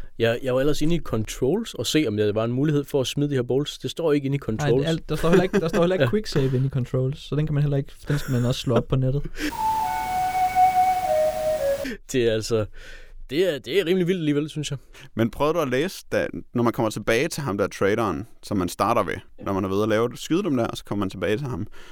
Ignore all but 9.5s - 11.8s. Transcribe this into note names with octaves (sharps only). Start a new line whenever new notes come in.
A#5
A5
F#5
F5
D#5
D#5
C#5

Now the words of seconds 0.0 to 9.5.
Jeg, jeg var ellers inde i Controls og se, om der var en mulighed for at smide de her bolts. Det står ikke inde i Nej, Controls. alt, der står heller ikke, der står heller ikke quick save inde i controls, så den kan man heller ikke, den skal man også slå op på nettet.